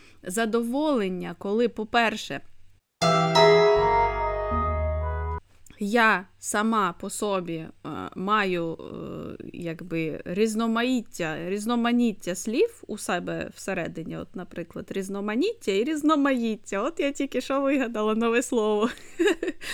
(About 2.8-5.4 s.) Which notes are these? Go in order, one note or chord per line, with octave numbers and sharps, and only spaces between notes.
E3 G4 E5 F5 E6
E4 F#4 G#4 E5 A#5
G1 A#3
D#5
D#2
B4